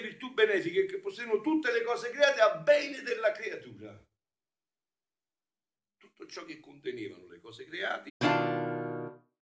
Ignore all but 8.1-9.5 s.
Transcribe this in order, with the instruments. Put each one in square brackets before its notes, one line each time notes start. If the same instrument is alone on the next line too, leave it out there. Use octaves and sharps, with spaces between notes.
[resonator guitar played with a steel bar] B2 D#3 D4 E4 F4 A5